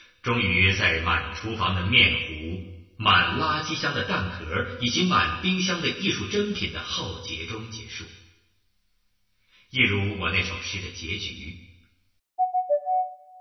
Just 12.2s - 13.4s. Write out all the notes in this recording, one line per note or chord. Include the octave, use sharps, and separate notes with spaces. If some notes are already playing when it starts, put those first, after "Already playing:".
F#5
F#5
D5
F#5